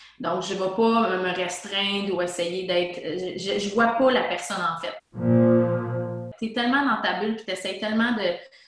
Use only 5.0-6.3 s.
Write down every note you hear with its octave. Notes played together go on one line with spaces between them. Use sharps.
A#2 F3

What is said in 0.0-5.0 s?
Donc, je ne vais pas me restreindre ou essayer d'être. Je ne vois pas la personne en fait.